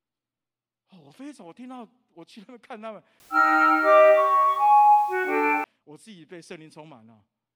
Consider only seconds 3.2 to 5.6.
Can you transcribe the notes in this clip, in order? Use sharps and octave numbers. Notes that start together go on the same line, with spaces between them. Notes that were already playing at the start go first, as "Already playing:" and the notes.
D#4 G5 E6 F6
G4 D#5 D6
C#6
G#5
F#4
D4 A4 G5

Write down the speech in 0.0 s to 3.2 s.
哦，我非常，我听到我去那边看他们，